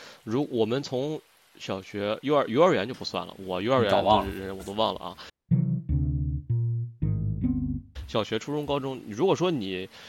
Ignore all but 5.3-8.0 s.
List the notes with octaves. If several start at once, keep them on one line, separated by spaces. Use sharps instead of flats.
C3 D#3 E3 F#3
D2 C3
A#2
A1 G#2 D#3
G1 D2 B3 C4